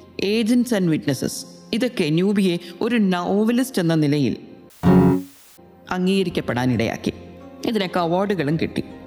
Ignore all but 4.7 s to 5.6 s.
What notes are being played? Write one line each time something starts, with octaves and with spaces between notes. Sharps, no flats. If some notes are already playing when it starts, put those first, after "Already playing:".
F2 C#3 F#3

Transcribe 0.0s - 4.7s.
ഏജൻസ് ആൻഡ് വിറ്റ്നസ്സസ് ഇതൊക്കെ ന്യൂബിയെ ഒരു നോവലിസ്റ്റ് എന്ന നിലയിൽ